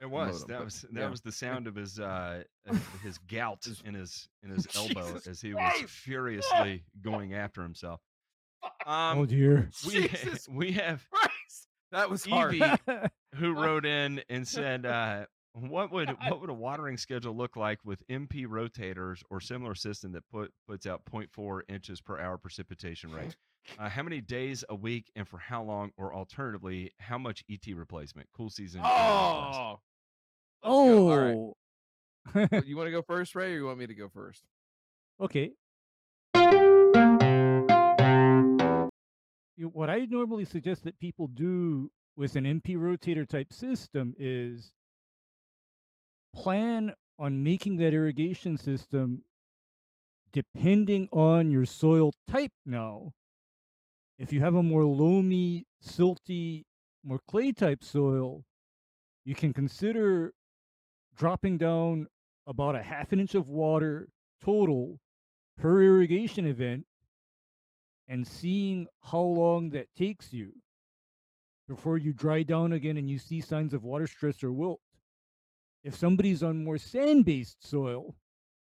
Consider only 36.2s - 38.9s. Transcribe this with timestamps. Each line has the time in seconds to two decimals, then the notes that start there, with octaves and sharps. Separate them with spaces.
36.35 F4
36.51 G4
36.94 A#3
37.20 C3
37.69 F4
37.98 C3
38.59 E2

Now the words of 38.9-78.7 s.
You, what I normally suggest that people do with an MP rotator type system is plan on making that irrigation system depending on your soil type now. If you have a more loamy silty, more clay type soil, you can consider dropping down about a half an inch of water total per irrigation event and seeing how long that takes you before you dry down again and you see signs of water stress or wilt. If somebody's on more sand based soil